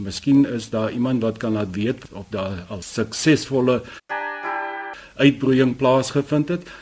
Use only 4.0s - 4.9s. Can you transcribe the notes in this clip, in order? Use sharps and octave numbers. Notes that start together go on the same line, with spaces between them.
D4 G4 G#5 A#5
G3 E4 G4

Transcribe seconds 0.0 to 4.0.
Miskien is daar iemand wat kan laat weet of daar al suksesvolle